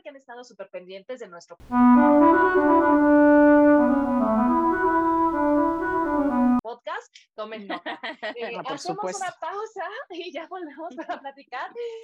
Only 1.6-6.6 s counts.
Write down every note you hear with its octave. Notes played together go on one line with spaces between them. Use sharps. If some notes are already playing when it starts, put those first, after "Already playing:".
B3
D4
D4
E4
F#4
F#4
D4
E4
D4
D4
B3
C#4
B3
A3
B3
E4
E4
F#4
E4
D4
E4
E4
F#4
E4
D4
C#4
B3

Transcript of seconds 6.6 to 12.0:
podcast, tomen nota. Eh, No, hacemos supuesto. una pausa y ya volvemos para platicar